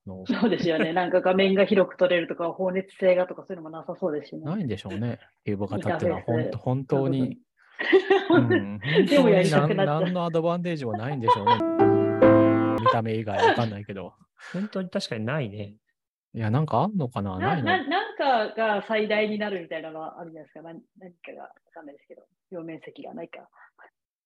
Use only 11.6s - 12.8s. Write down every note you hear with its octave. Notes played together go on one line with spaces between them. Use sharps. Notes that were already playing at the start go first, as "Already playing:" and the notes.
Already playing: E4
A2 G4
A2 C4 C5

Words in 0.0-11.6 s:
そうですよね。なんか画面が広く撮れるとか、放熱性がとかそういうのもなさそうですしね。ないんでしょうね。キューっていうのは本当本当に、でもやりたくなっ何のアドバンテージもないんでしょうね。